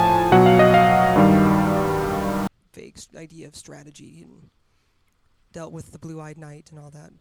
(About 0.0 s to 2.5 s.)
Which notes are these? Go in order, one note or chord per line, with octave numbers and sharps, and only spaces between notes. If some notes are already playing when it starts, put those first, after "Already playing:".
Already playing: A2 F3 G#5 A5
B2 F#3 F#5
F5
D#5
F5
G2 D#3 G3